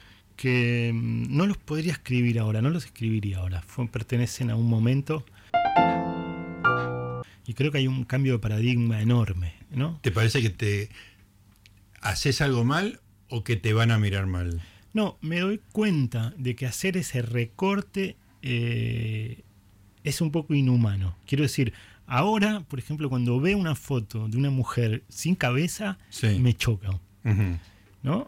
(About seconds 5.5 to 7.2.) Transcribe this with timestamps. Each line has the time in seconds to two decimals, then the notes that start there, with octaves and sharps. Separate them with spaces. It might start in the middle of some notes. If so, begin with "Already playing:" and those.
5.54 F5
5.65 G5
5.76 F2 E3 A3 C4 F5 A5
6.64 B1 B2 B3 D6 F6